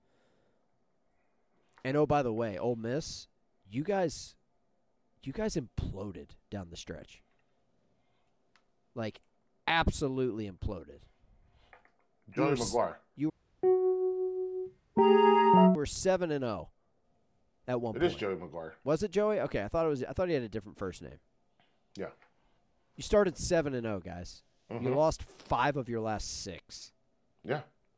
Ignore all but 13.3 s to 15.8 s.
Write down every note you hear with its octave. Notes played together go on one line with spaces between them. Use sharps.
F#4
A3 G4 G#4 A#5
F#3 E5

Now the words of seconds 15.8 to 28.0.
were seven and zero at one It point. is Joey McGuire. Was it Joey? Okay, I thought it was. I thought he had a different first name. Yeah. You started seven and zero, guys. You Mhm. lost five of your last six. Yeah.